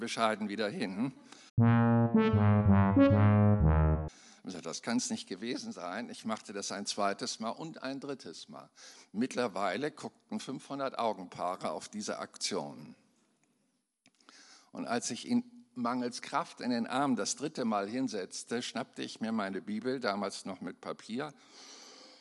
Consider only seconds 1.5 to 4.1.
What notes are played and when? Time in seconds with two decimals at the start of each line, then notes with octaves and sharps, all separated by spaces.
1.58 A#2
2.14 A3
2.33 G#2
2.66 G2
2.96 C#4
3.10 G#2
3.60 D#2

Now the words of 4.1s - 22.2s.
Ich das kann es nicht gewesen sein. Ich machte das ein zweites Mal und ein drittes Mal. Mittlerweile guckten 500 Augenpaare auf diese Aktion. Und als ich ihn mangels Kraft in den Arm das dritte Mal hinsetzte, schnappte ich mir meine Bibel, damals noch mit Papier,